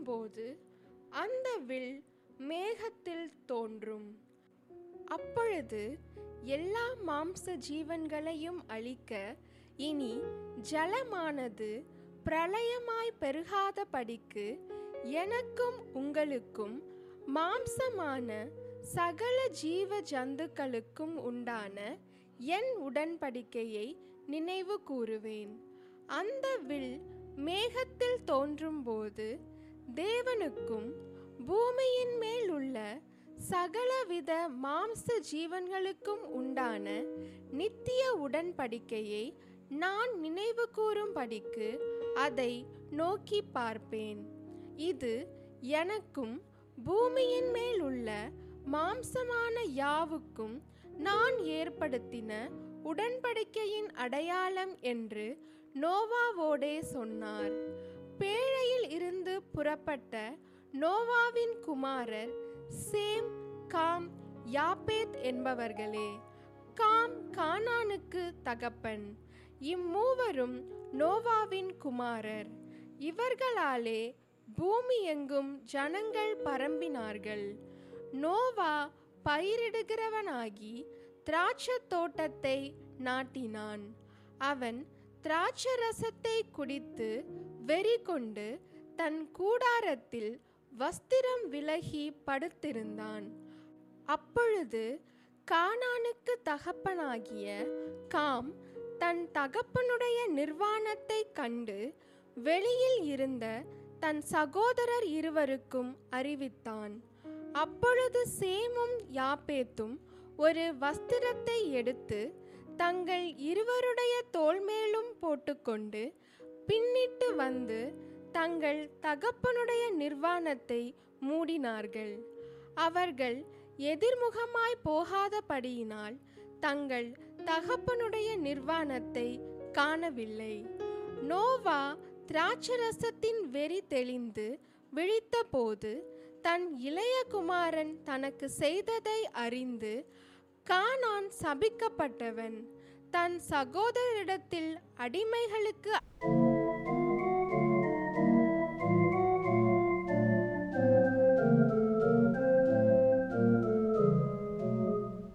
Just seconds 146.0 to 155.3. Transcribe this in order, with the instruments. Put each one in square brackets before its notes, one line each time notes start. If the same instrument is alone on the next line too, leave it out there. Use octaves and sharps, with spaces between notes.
[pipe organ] D3 F3 A#3 E4 E5
D#3 G#3 B3 F4 F5
F#4 F#5
D3 F#3 A3 F4 F5
D#4 D#5
D#3 G3 A#3 E4 E5
A2 E3 G3 F4 F5
F#4 F#5
A#2 F#3 A3 F4 F5
A#2 F#3 A3 D4 D5
A2 F#3 B3 C4 C5
C4 C5
C#3 E3 A3 A#3 A#4
A3 A4
C3 D#3 F#3 A#3 A#4
C4 C5
A2 F#3 A3 C4 C5
A#2 G3 A#3 A#4
A3 A4
C#3 E3 G3 G#3 G#4
B2 F#3 A3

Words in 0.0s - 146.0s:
போது அந்த வில் மேகத்தில் தோன்றும். அப்பொழுது எல்லா மாம்ச ஜீவன்களையும் அழிக்க இனி ஜலமானது பிரளயமாய் பெருகாதபடிக்கு எனக்கும் உங்களுக்கும் மாம்சமான சகல ஜீவ ஜந்துக்களுக்கும் உண்டான என் உடன்படிக்கையை நினைவு கூறுவேன். அந்த வில் மேகத்தில் தோன்றும்போது தேவனுக்கும் பூமியின் மேல் உள்ள சகலவித மாம்ச ஜீவன்களுக்கும் உண்டான நித்திய உடன்படிக்கையை நான் நினைவு கூறும்படிக்கு அதை நோக்கி பார்ப்பேன். இது எனக்கும் பூமியின் மேல் உள்ள மாம்சமான யாவுக்கும் நான் ஏற்படுத்தின உடன்படிக்கையின் அடையாளம் என்று நோவாவோடே சொன்னார். பேழையில் இருந்து புறப்பட்ட நோவாவின் குமாரர் சேம் காம் யாப்பேத் என்பவர்களே காம் கானானுக்கு தகப்பன். இம்மூவரும் நோவாவின் குமாரர். இவர்களாலே பூமி எங்கும் ஜனங்கள் பரம்பினார்கள். நோவா பயிரிடுகிறவனாகி திராட்சத் தோட்டத்தை நாட்டினான். அவன் திராட்சரசத்தை குடித்து வெறி கொண்டு தன் கூடாரத்தில் வஸ்திரம் விலகி படுத்திருந்தான். அப்பொழுது கானானுக்கு தகப்பனாகிய காம் தன் தகப்பனுடைய நிர்வாணத்தை கண்டு வெளியில் இருந்த தன் சகோதரர் இருவருக்கும் அறிவித்தான். அப்பொழுது சேமும் யாப்பேத்தும் ஒரு வஸ்திரத்தை எடுத்து தங்கள் இருவருடைய தோல்மேலும் போட்டுக்கொண்டு பின்னிட்டு வந்து தங்கள் தகப்பனுடைய நிர்வாணத்தை மூடினார்கள். அவர்கள் எதிர்முகமாய் போகாதபடியினால் தங்கள் தகப்பனுடைய நிர்வாணத்தை காணவில்லை. நோவா திராட்சரசத்தின் வெறி தெளிந்து விழித்தபோது தன் இளைய குமாரன் தனக்கு செய்ததை அறிந்து கானான் சபிக்கப்பட்டவன் தன் சகோதரரிடத்தில் அடிமைகளுக்கு